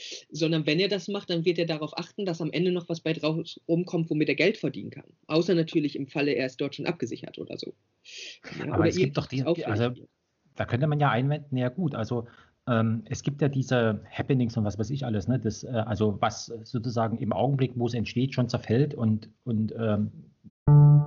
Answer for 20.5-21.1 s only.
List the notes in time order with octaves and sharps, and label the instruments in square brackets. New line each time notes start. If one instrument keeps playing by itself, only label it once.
[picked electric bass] D3